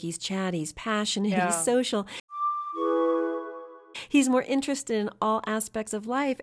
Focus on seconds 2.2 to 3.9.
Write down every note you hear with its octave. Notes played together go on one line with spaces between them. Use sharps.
D6
E4 G#4 B4 C#6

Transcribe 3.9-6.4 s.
He's more interested in all aspects of life.